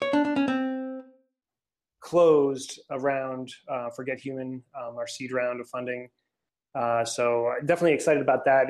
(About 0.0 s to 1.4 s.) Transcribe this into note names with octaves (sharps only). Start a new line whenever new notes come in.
C#5
D4
D4
C#4
C4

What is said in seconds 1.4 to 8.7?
closed a round uh, for Human, um, our seed round of funding. Uh, so definitely excited about that.